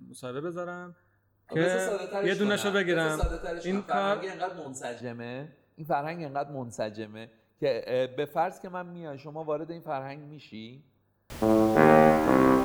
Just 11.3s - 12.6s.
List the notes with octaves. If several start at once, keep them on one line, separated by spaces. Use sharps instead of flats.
A2
D#2
C2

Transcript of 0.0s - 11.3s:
مصاحبه بذارم که یه دونشو بگیرم. این کار اینقدر منسجمه. این فرهنگ اینقدر منسجمه که به فرض که من میای شما وارد این فرهنگ میشی.